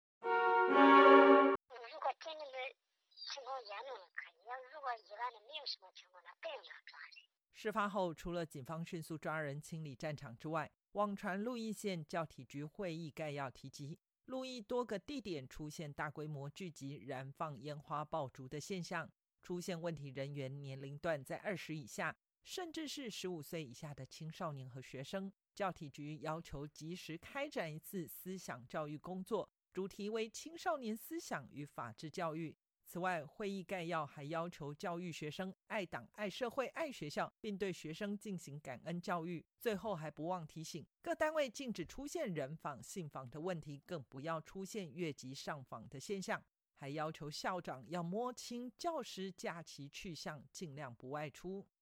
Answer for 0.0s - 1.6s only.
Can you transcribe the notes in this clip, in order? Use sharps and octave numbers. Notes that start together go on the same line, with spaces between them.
F#4 A#4
C#4 G4 A#4 C#5 D5